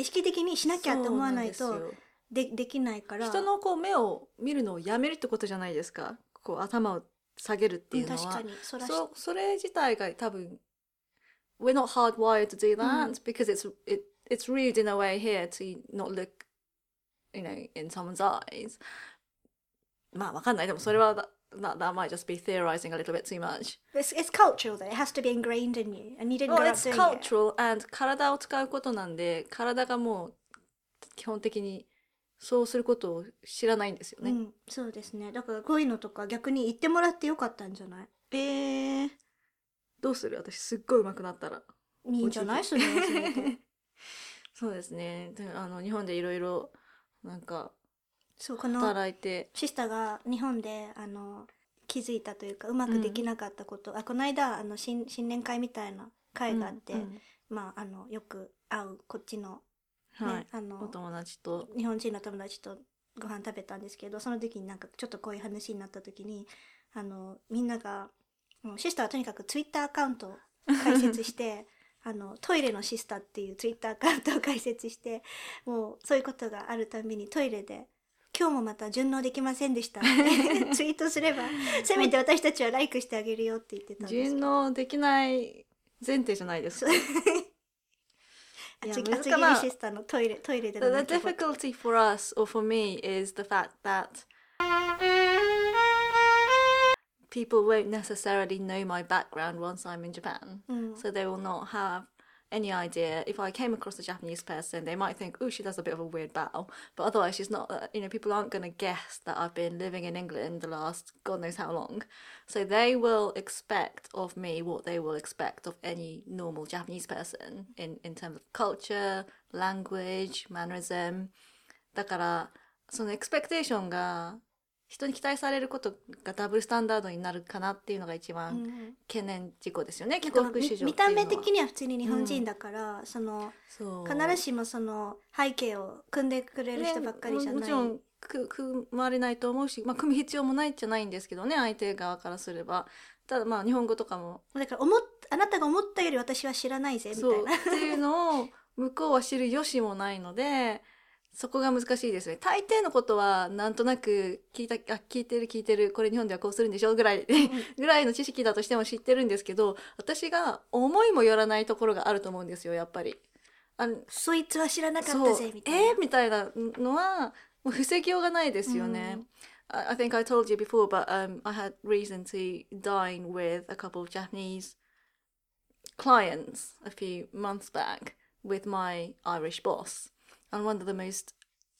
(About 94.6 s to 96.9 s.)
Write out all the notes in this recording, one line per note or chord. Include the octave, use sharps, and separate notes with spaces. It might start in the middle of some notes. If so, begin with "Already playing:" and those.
Already playing: F4
F#4
G#4
A#4
A#4
C5